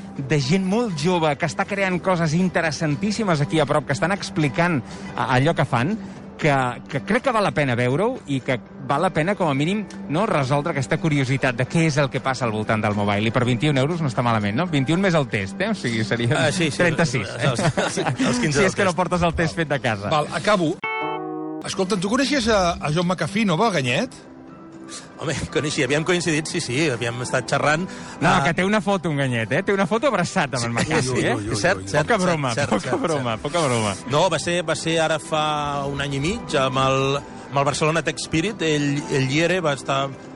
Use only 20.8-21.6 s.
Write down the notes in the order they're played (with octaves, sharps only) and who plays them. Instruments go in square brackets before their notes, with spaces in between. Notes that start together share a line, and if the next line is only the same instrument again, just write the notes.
[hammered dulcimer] F#4 [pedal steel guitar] A4
[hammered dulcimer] D#3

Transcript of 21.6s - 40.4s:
Escolta, tu coneixies a, a John McAfee, no, va, Ganyet? Home, coneixia, havíem coincidit, sí, sí, havíem estat xerrant. No, Ah, que té una foto, un ganyet, eh? Té una foto abraçat amb en McCarthy, eh? ui, ui, cert, ui. cert, Poca broma, cert, poca cert, broma, poca broma. No, va ser, va ser ara fa un any i mig amb el, amb el Barcelona Tech Spirit. Ell, ell hi era, va estar